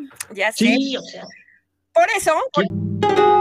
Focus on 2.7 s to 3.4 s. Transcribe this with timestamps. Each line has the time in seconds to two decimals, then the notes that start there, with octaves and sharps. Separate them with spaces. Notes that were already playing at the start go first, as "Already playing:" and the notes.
Already playing: G#2 E3 G3
3.03 G#4
3.09 G4
3.16 F#4 G#4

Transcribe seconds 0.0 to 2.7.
ya sé. Sí, o sea, Por eso,